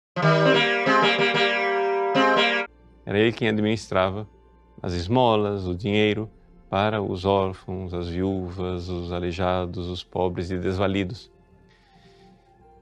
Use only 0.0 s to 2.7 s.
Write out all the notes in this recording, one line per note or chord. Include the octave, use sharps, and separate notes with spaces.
F3
D#3 G3
C4
G3 A#3
G#3 C4
G3 A#3
G3 A#3
G3 A#3
G#3 C4
G3 A#3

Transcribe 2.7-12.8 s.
era ele quem administrava as esmolas, o dinheiro para os órfãos, as viúvas, os aleijados, os pobres e desvalidos.